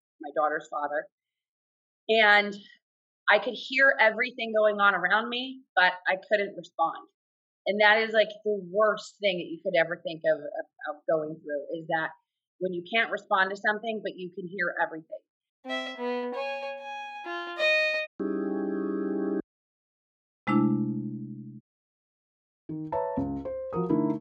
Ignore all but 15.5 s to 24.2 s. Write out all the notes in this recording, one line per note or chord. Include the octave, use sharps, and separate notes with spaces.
C4 E5
B3
C#5 G#5
G#5
F4
D#5
G3 C#4 D#4 E4 G4 G#4
C3 G#3 A3 D4 E4
D#3
B4 C#5 E5 A5 A#5
C#2
C5
F3 F#4 A#4 D#6
D3 A3 D#4 E4 A4 A#4